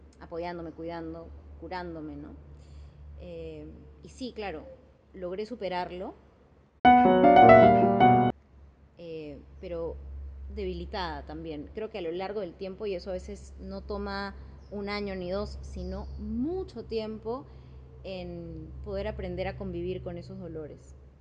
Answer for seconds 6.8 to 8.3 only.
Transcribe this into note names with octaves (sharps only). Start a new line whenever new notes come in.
B3 F#5
F#3
D4 F5
F#5
A#2
E5
G3 F5
G3
B2 F#5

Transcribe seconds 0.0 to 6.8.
apoyándome, cuidando, curándome, ¿no? Eh, y sí, claro, logré superarlo,